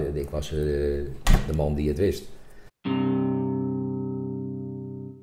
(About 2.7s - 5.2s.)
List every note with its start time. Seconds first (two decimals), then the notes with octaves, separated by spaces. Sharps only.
2.85 G2 C3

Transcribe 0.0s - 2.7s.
ik was de man die het wist.